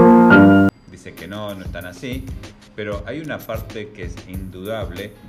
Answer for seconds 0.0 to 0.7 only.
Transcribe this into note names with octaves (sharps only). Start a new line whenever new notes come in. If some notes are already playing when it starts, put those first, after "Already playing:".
Already playing: F3 A#3
G2 F6